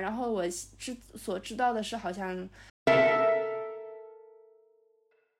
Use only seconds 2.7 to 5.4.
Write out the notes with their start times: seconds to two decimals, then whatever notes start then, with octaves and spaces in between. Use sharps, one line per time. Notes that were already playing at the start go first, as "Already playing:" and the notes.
2.87 A4 A#4 E5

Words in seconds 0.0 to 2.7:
然后我知所知道的是，好像，